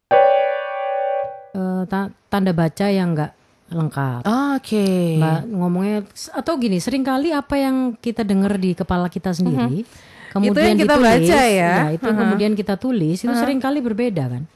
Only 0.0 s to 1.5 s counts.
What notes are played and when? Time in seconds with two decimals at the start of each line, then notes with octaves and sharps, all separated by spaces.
0.11 B4 C#5 D5 G5